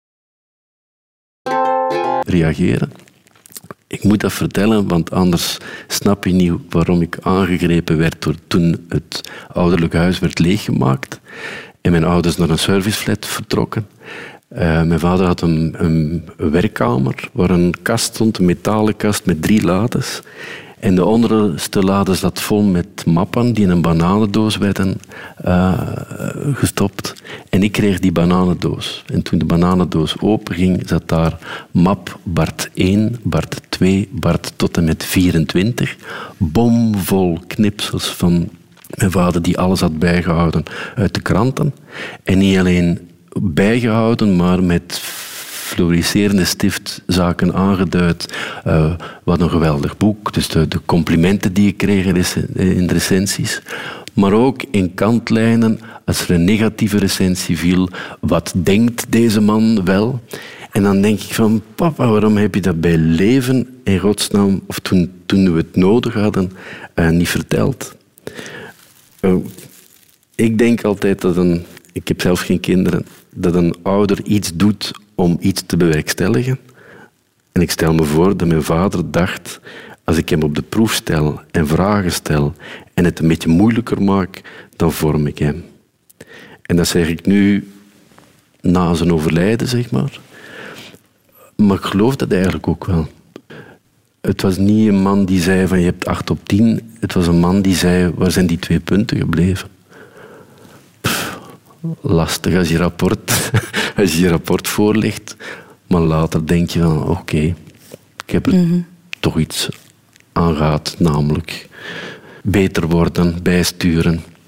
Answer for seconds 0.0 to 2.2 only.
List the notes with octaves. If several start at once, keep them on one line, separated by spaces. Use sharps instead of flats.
C4 A4
C5
F4 A4 G5 G#5
C3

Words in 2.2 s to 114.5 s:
reageren. ik moet dat vertellen, want anders snap je niet waarom ik aangegrepen werd toen het ouderlijk huis werd leeggemaakt en mijn ouders naar een serviceflat vertrokken. Eh, mijn vader had een, een, werkkamer waar een kast stond, een metalen kast met drie lades. En de onderste lade zat vol met mappen die in een bananendoos werden uh, gestopt. En ik kreeg die bananendoos. En toen de bananendoos openging, zat daar map Bart 1, Bart 2, Bart tot en met 24. Bomvol knipsels van mijn vader die alles had bijgehouden uit de kranten. En niet alleen bijgehouden, maar met fluoriserende stiftzaken aangeduid. Uh, wat een geweldig boek. Dus de, complimenten die ik kreeg in de recensies. Maar ook in kantlijnen, als er een negatieve recensie viel, wat denkt deze man wel? En dan denk ik van, papa, waarom heb je dat bij leven in godsnaam, of toen, toen we het nodig hadden, uh, niet verteld? Uh, ik denk altijd dat een, ik heb zelf geen kinderen, dat een ouder iets doet om iets te bewerkstelligen. En ik stel me voor dat mijn vader dacht, als ik hem op de proef stel en vragen stel en het een beetje moeilijker maak, dan vorm ik hem. En dat zeg ik nu na zijn overlijden, zeg maar. Maar ik geloof dat eigenlijk ook wel. Het was niet een man die zei van je hebt acht op tien. Het was een man die zei waar zijn die twee punten gebleven lastig als je rapport, als je rapport voorlegt. Maar later denk je van oké, ik heb er mhm. toch iets aan gehad, namelijk beter worden, bijsturen.